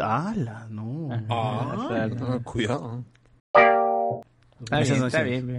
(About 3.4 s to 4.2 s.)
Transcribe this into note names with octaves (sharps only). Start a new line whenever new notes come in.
A#3 G4 A#4 D5